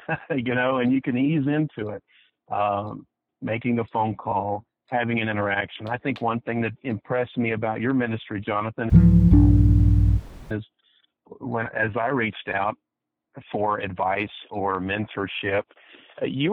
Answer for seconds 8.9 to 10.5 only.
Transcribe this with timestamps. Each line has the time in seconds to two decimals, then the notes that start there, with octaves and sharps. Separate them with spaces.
8.92 C2 G#2 E3 F3
9.31 A#1 G2 E3 D4